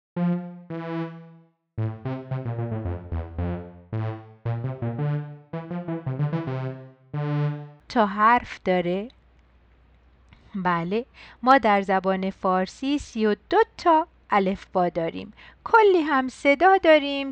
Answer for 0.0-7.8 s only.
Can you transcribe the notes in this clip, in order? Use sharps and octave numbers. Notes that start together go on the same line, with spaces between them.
F3
E3
A2
C3
C3
A#2
A#2
A2
F2
E2
F2
A2
A#2
C3
A#2
D3
E3
F3
E3
C3
D3
E3
C3
D3